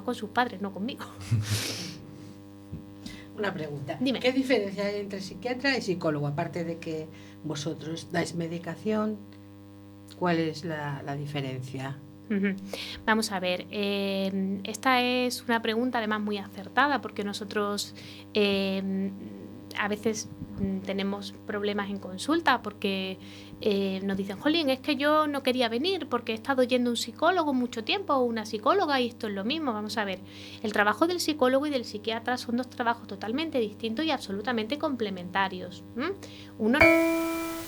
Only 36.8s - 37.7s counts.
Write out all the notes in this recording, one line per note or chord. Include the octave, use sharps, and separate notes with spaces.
E4 C#7 D7